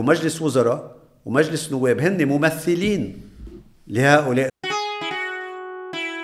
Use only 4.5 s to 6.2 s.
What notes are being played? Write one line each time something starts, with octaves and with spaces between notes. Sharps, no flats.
F#4
G#4
E4
F#4
E4